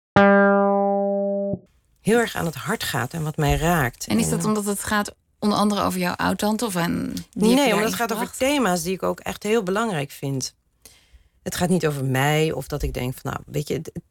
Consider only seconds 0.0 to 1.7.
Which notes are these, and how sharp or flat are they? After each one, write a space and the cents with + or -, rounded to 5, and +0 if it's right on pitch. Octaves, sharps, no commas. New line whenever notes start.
G3 +25